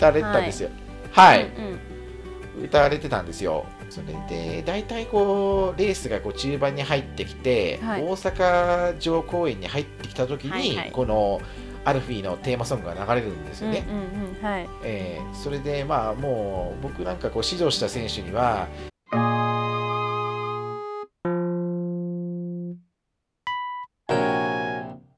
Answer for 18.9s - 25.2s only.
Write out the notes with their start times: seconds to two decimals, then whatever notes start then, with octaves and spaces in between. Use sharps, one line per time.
19.13 A#2 G#4 D#5 G#5 C6 D#6
21.25 F3
23.47 B5
24.09 A#1 C3 F#4 A#4 C#5 G5 G#5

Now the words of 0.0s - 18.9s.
歌われてたんですよ。はい、はい。うんうん、歌われてたんですよそれで大体こうレースがこう中盤に入ってきて、はい、大阪城公園に入ってきた時に、はいはい、このアルフィーのテーマソングが流れるんですよね。えそれでまあもう僕なんかこう指導した選手には、